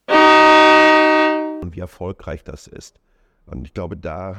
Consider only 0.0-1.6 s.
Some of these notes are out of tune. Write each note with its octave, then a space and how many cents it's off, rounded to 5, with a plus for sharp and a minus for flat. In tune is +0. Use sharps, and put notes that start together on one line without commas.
D#4 +0 F#4 +45